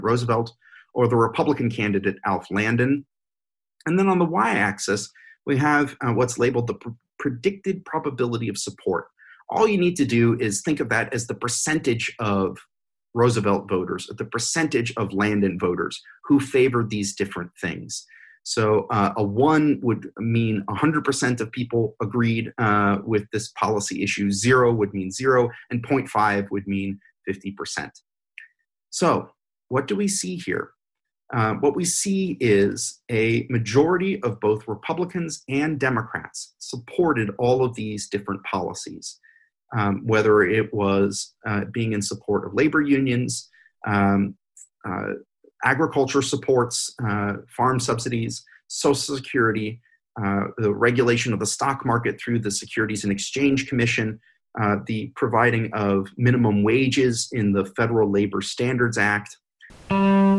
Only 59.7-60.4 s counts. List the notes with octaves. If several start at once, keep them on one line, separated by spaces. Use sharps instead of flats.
G3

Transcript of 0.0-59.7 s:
Roosevelt or the Republican candidate Alf Landon. And then on the y axis, we have uh, what's labeled the pr- predicted probability of support. All you need to do is think of that as the percentage of Roosevelt voters, the percentage of Landon voters who favored these different things. So uh, a one would mean 100% of people agreed uh, with this policy issue. Zero would mean zero, and 0.5 would mean 50%. So what do we see here? Uh, what we see is a majority of both Republicans and Democrats supported all of these different policies, um, whether it was uh, being in support of labor unions, um, uh, agriculture supports, uh, farm subsidies, Social Security, uh, the regulation of the stock market through the Securities and Exchange Commission, uh, the providing of minimum wages in the Federal Labor Standards Act.